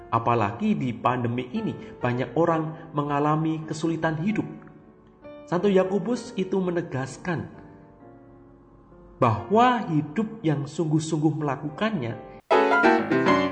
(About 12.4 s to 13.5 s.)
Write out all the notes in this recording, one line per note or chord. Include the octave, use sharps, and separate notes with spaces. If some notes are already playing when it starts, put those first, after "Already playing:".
C#4 F#4 G#4 A4 B4 E5
F5 B5 F6
A#3 E4 F#4 G5 A5
G#1
C3 E3
F#2 D4 F#4 C6